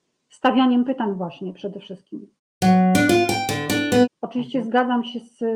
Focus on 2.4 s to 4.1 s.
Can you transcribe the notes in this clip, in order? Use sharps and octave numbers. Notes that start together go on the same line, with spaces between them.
F#3
D4
F4
G5
D3
D4
B3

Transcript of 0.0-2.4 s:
stawianiem pytań właśnie przede wszystkim.